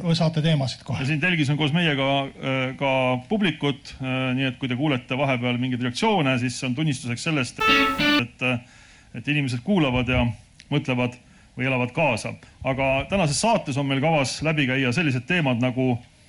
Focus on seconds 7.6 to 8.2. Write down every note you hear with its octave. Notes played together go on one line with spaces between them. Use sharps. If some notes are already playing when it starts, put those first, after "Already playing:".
Already playing: A4
C#4
D4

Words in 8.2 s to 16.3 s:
et, äh, et inimesed kuulavad ja mõtlevad või elavad kaasa. aga tänases saates on meil kavas läbi käia sellised teemad nagu